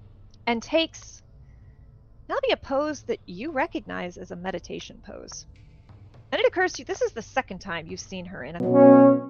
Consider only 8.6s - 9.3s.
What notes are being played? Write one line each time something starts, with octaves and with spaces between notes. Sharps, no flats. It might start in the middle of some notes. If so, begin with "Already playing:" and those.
Already playing: B2 F#3 B3
C#4